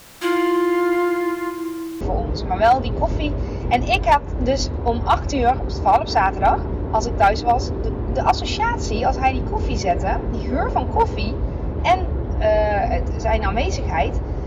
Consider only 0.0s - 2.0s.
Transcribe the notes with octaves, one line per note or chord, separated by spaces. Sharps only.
E4 F4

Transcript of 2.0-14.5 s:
voor ons. Maar wel die koffie. En ik had dus om 8 uur, vooral op zaterdag, als ik thuis was, de, associatie als hij die koffie zette, die geur van koffie en uh, zijn aanwezigheid,